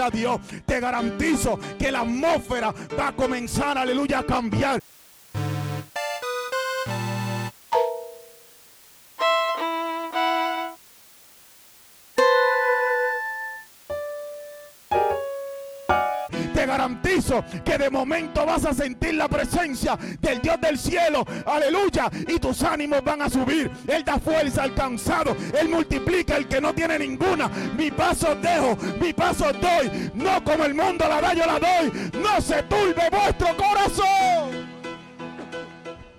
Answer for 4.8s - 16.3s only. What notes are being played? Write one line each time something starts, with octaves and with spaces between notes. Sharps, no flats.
G#2 D3
D5 F5 A5
B4 D#6
C5 C6 F#6
A#2 G3 A5
A#4 B4 E5 A5 A#5
E5 C6
E4
E4 F#5
B4 C5 A5
D5
G4 G#4 A#4 D5 D#5 G#5
C#5
D5 D#5 F#5 G#5 D6 F6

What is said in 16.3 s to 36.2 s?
Te garantizo que de momento vas a sentir la presencia del Dios del cielo, aleluya, y tus ánimos van a subir. Él da fuerza al cansado, Él multiplica el que no tiene ninguna. Mi paso dejo, mi paso doy, no como el mundo la da, yo la doy no se turbe vuestro corazón.